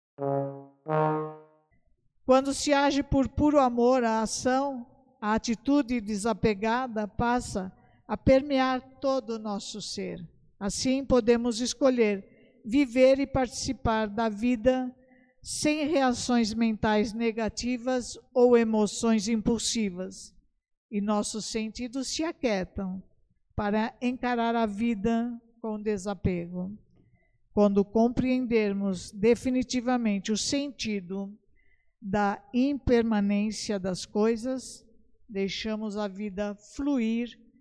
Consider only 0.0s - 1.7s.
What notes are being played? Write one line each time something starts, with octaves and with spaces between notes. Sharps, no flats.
C#3
D#3